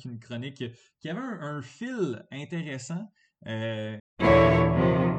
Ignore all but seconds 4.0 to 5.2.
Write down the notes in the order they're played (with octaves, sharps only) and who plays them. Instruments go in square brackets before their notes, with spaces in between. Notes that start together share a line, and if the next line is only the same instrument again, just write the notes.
[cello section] D#2 A#2 D3 E3 E4 C#5
C3 D#3 F3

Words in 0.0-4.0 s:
une chronique qui avait un fil intéressant, euh,